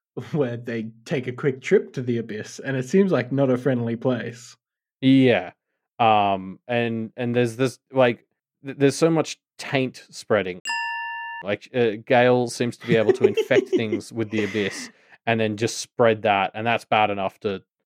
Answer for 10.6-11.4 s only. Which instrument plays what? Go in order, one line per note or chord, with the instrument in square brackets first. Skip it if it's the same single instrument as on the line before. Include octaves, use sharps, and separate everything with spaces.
[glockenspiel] A#5 A6 F7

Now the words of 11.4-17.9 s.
Like uh, Gail seems to be able to infect things with the abyss and then just spread that, and that's bad enough to